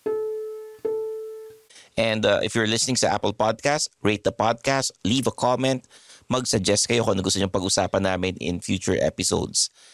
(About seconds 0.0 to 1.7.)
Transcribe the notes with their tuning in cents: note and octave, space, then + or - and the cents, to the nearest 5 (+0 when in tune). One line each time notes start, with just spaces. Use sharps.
A4 -25
A4 -5